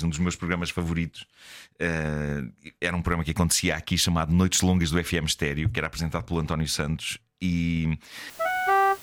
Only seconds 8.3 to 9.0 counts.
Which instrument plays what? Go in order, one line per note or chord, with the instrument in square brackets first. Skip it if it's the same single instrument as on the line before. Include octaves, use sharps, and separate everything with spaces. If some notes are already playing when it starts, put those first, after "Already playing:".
[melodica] E5
F#5
G4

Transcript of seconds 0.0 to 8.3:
Um dos meus programas favoritos uh, era um programa que acontecia aqui chamado Noites Longas do FM Estéreo, que era apresentado pelo António Santos e.